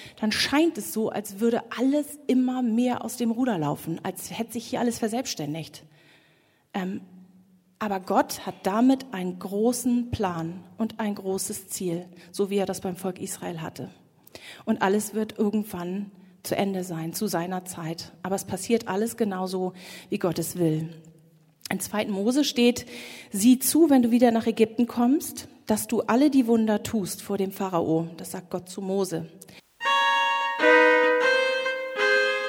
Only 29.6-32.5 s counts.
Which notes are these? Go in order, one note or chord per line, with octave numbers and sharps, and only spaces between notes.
C#5 A#5
D#4 B4
C5
G#4 C5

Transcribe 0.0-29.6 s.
dann scheint es so, als würde alles immer mehr aus dem Ruder laufen, als hätte sich hier alles verselbstständigt. Ähm, aber Gott hat damit einen großen Plan und ein großes Ziel, so wie er das beim Volk Israel hatte. Und alles wird irgendwann zu Ende sein, zu seiner Zeit. Aber es passiert alles genauso, wie Gott es will. In 2. Mose steht, sieh zu, wenn du wieder nach Ägypten kommst, dass du alle die Wunder tust vor dem Pharao, das sagt Gott zu Mose,